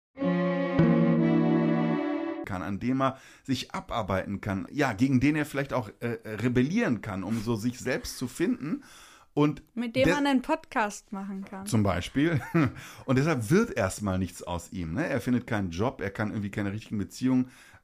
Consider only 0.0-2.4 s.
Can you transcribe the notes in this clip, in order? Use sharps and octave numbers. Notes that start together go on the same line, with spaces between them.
F3 C#4
E3 A#3
D4 E4 F#4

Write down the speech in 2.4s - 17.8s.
kann, an dem er sich abarbeiten kann. Ja, gegen den er vielleicht auch äh, rebellieren kann, um so sich selbst zu finden. Und Mit dem man einen Podcast machen kann. zum Beispiel. Und deshalb wird erstmal nichts aus ihm. Ne? Er findet keinen Job, er kann irgendwie keine richtigen Beziehungen